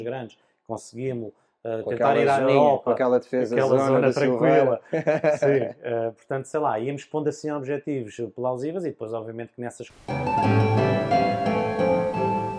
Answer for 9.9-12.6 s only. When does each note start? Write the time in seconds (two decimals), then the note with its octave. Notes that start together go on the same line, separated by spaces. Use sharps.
10.08 E2 C#3 G5
10.27 A5
10.38 F5
10.42 A2 G3 C#4 G5
10.60 G5
10.77 C#3 E3 G3 D4 E5
11.11 F2 E3 G3 C#4 F5
11.45 E2 E3 A3 C#4 G5
11.79 F2 D3 F3 C#4 G5
12.13 A2 E3 G3 A5